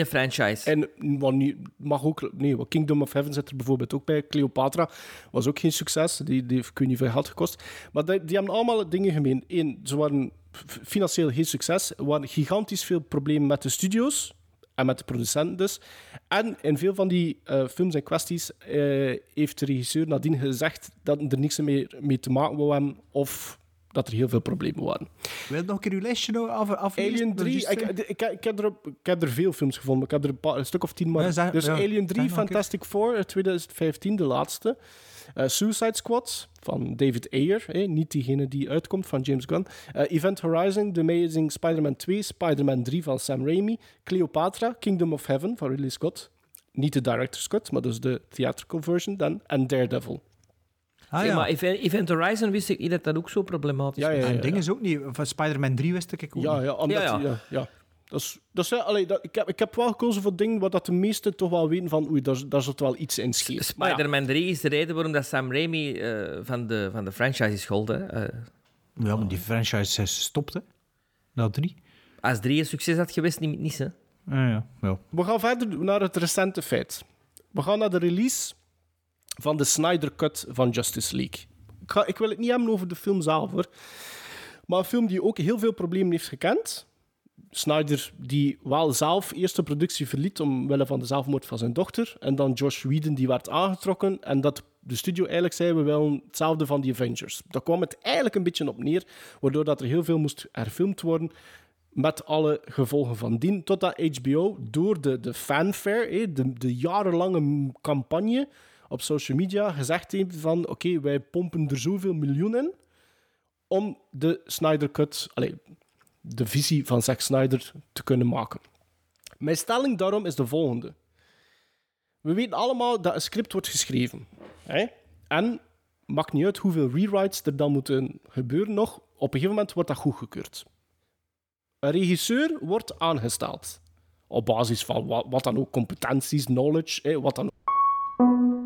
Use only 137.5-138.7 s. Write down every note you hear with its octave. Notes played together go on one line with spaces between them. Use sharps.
C#6
B3